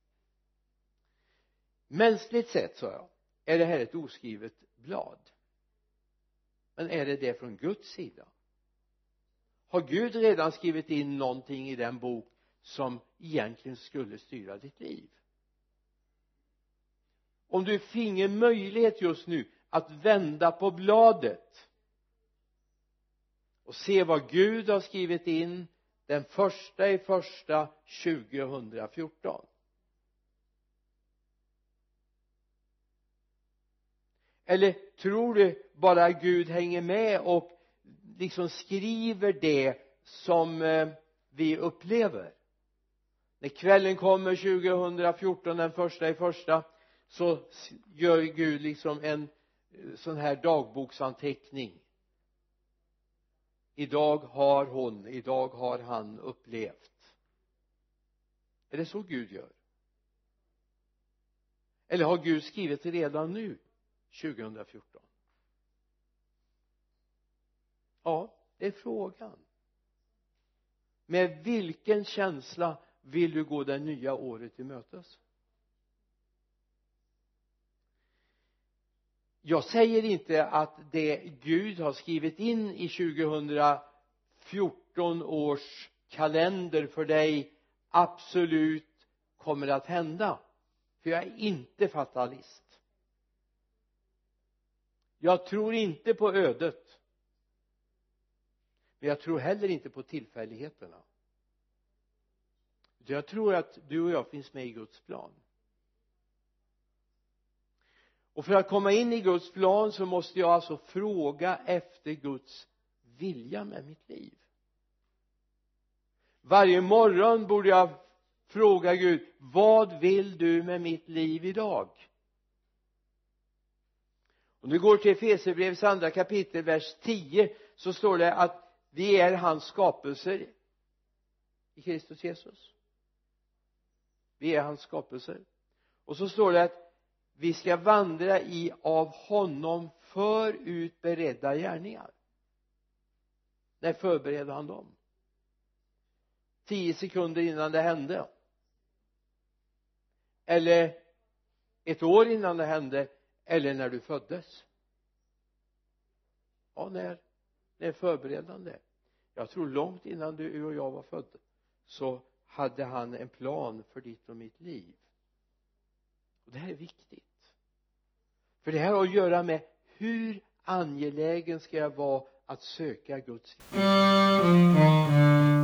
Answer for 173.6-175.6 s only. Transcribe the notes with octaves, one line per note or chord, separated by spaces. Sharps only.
G3
F3
D#3
D3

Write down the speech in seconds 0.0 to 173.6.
mänskligt sett sa jag är det här ett oskrivet blad men är det det från Guds sida? Har Gud redan skrivit in någonting i den bok som egentligen skulle styra ditt liv? Om du finge möjlighet just nu att vända på bladet och se vad Gud har skrivit in den första i första 2014 eller tror du bara Gud hänger med och liksom skriver det som eh, vi upplever? När kvällen kommer 2014 den första i första så gör Gud liksom en eh, sån här dagboksanteckning. Idag har hon, idag har han upplevt. Är det så Gud gör? Eller har Gud skrivit redan nu? 2014 ja det är frågan. Med vilken känsla vill du gå det nya året till mötes? Jag säger inte att det Gud har skrivit in i 2014 års kalender för dig absolut kommer att hända. För jag är inte fatalist jag tror inte på ödet. Men jag tror heller inte på tillfälligheterna. Jag tror att du och jag finns med i Guds plan. Och för att komma in i Guds plan så måste jag alltså fråga efter Guds vilja med mitt liv. Varje morgon borde jag fråga Gud vad vill du med mitt liv idag? Om du går till Efesierbrevets andra kapitel vers 10 så står det att vi är hans skapelser i Kristus Jesus. Vi är hans skapelser. Och så står det att vi ska vandra i av honom förut beredda gärningar. När förberedde han dem? Tio sekunder innan det hände. Eller ett år innan det hände eller när du föddes. Ja när när förberedande. Jag tror långt innan du och jag var födda så hade han en plan för ditt och mitt liv. Och det här är viktigt. För det här har att göra med hur angelägen ska jag vara att söka Guds